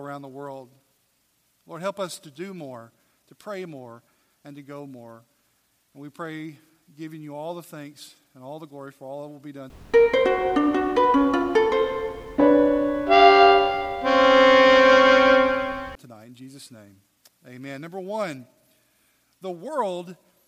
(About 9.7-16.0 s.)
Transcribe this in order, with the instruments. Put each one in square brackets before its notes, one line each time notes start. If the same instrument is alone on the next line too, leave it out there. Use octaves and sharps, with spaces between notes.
[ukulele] A#4
C5
F#4
D4
F#4
B4
C#4
F4
A4
C5
[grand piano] D4 B4 C#5
[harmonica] G4 F5
C4 C#4